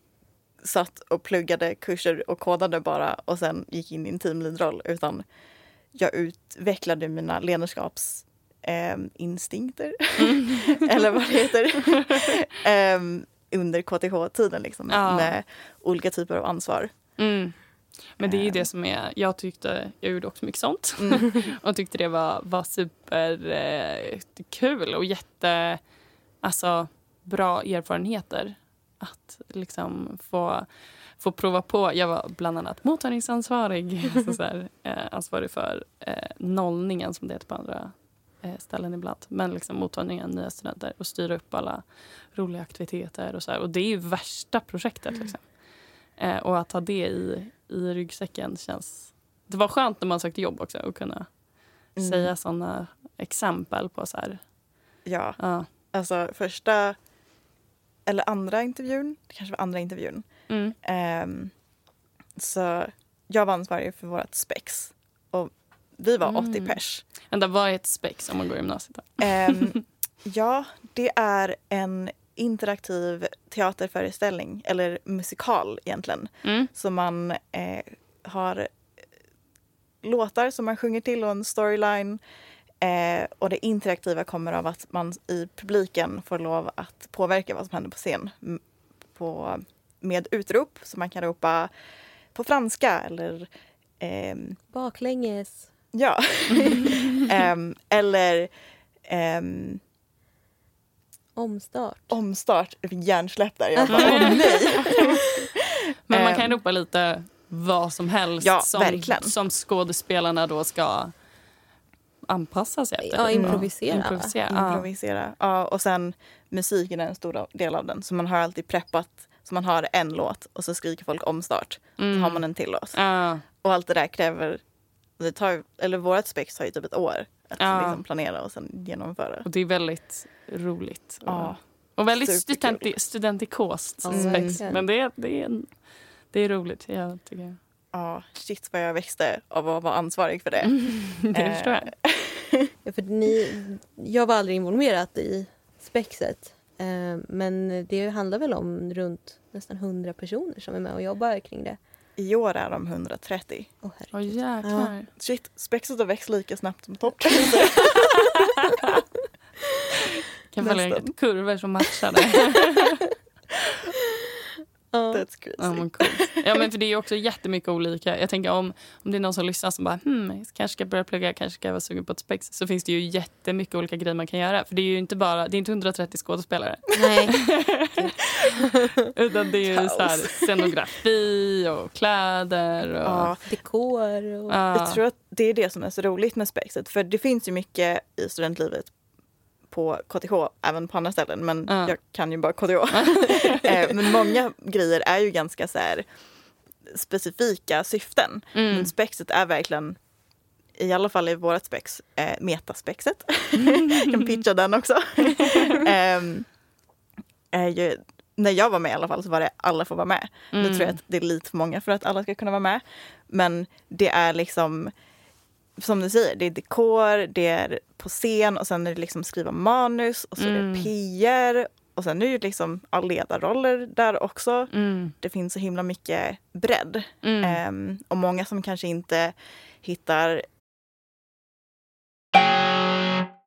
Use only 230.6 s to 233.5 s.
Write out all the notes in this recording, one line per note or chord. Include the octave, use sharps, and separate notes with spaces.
F#3 G#4 G5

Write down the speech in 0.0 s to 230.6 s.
satt och pluggade kurser och kodade bara och sen gick in i en teamlead-roll utan jag utvecklade mina ledarskaps eh, instinkter eller vad det heter eh, under KTH-tiden liksom, Ja. med olika typer av ansvar. Mm. Men det är ju det som är... Jag tyckte... Jag gjorde också mycket sånt. Mm. och tyckte det var, var super eh, kul och jätte... Alltså, bra erfarenheter att liksom få, få prova på. Jag var bland annat mottagningsansvarig. alltså så här, eh, ansvarig för eh, nollningen som det heter på andra eh, ställen ibland. Men liksom mottagningen av nya studenter och styra upp alla roliga aktiviteter och så här. Och det är ju värsta projektet. Liksom. Eh, och att ha det i, i ryggsäcken känns... Det var skönt när man sökte jobb också att kunna Mm. säga såna exempel på så här... Ja, Ja. alltså första eller andra intervjun, det kanske var andra intervjun. Mm. Ehm, så jag var ansvarig för vårt spex och vi var 80 Mm. pers. Vänta, vad är ett spex om man går i gymnasiet? Ehm, ja, det är en interaktiv teaterföreställning, eller musikal egentligen. Mm. Så man eh, har eh, låtar som man sjunger till och en storyline. Eh, och det interaktiva kommer av att man i publiken får lov att påverka vad som händer på scen på, med utrop. Så man kan ropa på franska eller ehm, Baklänges. ja. Ehm, eller ehm, Omstart. omstart. Hjärnsläpp där. Jag bara, åh nej. Men man Ehm. kan ropa lite vad som helst Ja, som, verkligen. som skådespelarna då ska anpassa sig efter. Ja, improvisera. improvisera. Ja. improvisera. Ja, och sen musiken är en stor del av den. Så man har alltid preppat. Så man har en låt och så skriker folk omstart. Mm. Så har man en till låt. Ja. Och allt det där kräver, det tar, eller vårat spex tar ju typ ett år. Att Ja. liksom planera och sen genomföra. Och det är väldigt roligt. Ja. och väldigt studenti studentikost Ja, spex. Men det, är- det, är, det är roligt. Jag tycker. Ja, shit vad jag växte av att vara ansvarig för det. Det Eh, förstår jag. Ja, för ni, jag var aldrig involverad i spexet. Eh, men det handlar väl om runt nästan 100 personer som är med och jobbar kring det. I år är de 130. Åh Åh herregud. jäklar. Shit, spexet har växt lika snabbt som topp. Kan följa kurvor som matchar det. That's crazy. Ja, men coolt. ja, men för det är också jättemycket olika. Jag tänker om, om det är någon som lyssnar som bara hmm, jag kanske ska börja plugga, kanske ska vara sugen på ett spex. Så finns det ju jättemycket olika grejer man kan göra. För det är ju inte bara, det är inte 130 skådespelare. Nej. Utan det är så här, scenografi och kläder. Och, Ja, Dekor och... Ja. Jag tror att det är det som är så roligt med spexet. För det finns ju mycket i studentlivet på KTH, även på andra ställen. Men Ja. jag kan ju bara KTH. Eh, men många grejer är ju ganska så här specifika syften. Mm. Men spexet är verkligen, i alla fall i vårt spex, eh, metaspexet. jag kan pitcha den också. Ehm, är ju, när jag var med i alla fall så var det alla får vara med. Nu Mm. tror jag att det är lite för många för att alla ska kunna vara med. Men det är liksom, som du säger, det är dekor, det är på scen och sen är det liksom skriva manus och så är Mm. det PR och sen är det liksom ja, ledarroller där också. Mm. Det finns så himla mycket bredd. Mm. Ehm, och många som kanske inte hittar